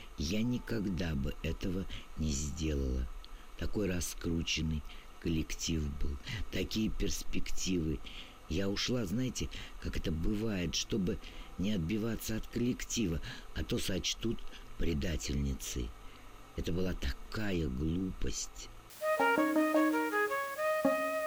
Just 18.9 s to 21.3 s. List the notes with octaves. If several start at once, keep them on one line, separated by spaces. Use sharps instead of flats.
D#5
C#4 A#4
D#4 C#5
D#4 D#5
D#4 C#5
A#4
G#4
C#5
D#5
C#4 D#5